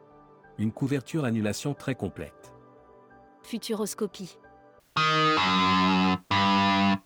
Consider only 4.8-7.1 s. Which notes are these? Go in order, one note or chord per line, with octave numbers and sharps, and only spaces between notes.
D#3
F#2
G2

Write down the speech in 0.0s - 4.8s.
Une couverture annulation très complète. Futuroscopie.